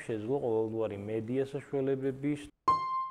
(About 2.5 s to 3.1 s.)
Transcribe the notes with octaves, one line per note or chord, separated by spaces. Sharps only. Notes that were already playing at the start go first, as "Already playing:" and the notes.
C6